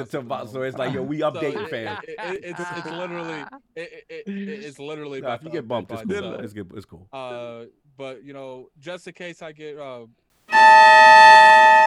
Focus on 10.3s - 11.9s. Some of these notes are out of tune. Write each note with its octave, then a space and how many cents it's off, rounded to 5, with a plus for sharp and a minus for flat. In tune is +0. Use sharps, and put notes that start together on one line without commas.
D#5 +30 A5 +0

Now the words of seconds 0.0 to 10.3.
To, to, so it's like, yo, we So updating, it- fam. it- it- it's it's literally it, it, it, it's literally. If you get bumped, it's cool. It's, good. it's cool. Uh, but you know, just in case I get uh,